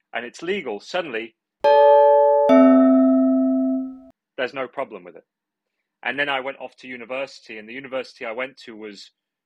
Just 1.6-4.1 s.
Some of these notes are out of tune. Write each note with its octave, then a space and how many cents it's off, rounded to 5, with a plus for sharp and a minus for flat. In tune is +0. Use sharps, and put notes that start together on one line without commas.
A4 +0 D5 -35 A5 -30
C4 +0 E5 +0 E6 -30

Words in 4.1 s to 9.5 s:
there's no problem with it. And then I went off to university, and the university I went to was